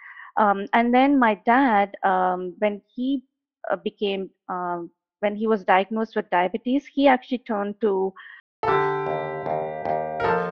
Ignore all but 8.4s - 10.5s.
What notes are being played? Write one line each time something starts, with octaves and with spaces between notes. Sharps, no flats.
A4
D3 G4
D#2
D#2
D#2
A#4
F3 A4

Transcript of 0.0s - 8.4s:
Um, and then my dad um, when he uh, became um, when he was diagnosed with diabetes he actually turned to